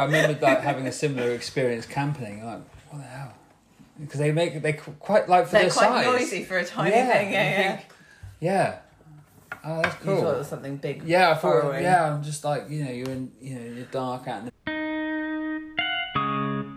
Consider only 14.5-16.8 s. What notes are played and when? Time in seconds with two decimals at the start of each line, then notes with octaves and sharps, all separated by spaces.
14.67 D#4
15.79 F5 F#5
16.15 C#3 G#3 C#6 D#6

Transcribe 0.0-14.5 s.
I remember like having a similar experience camping. Like what the hell? Because they make they quite like for They're their quite size. noisy for a tiny Yeah, thing. Yeah, yeah. think- Yeah. Oh, that's You thought it cool. was something big. Yeah, I thought. burrowing. Yeah, I'm just like you know you're in you know you're dark out in the